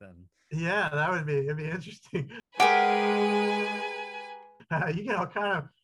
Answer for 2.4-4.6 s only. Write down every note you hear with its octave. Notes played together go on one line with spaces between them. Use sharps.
G#3 G4 G#4 A#4 B4 F#5 G#5